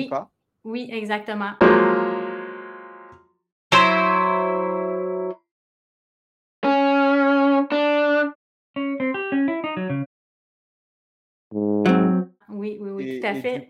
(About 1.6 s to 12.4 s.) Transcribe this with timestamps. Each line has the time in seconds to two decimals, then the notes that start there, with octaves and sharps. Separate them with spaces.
1.61 F3 F#3 G#3 A#3
3.72 F#3 E4 C5
6.64 C#4
7.72 D4
8.76 C#4
9.00 C4
9.14 G4
9.32 C#4
9.48 E4
9.64 D#4
9.77 F#3
9.90 C#3
11.53 G#2
11.86 F#3 C4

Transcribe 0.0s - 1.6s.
ou pas. Oui, exactement.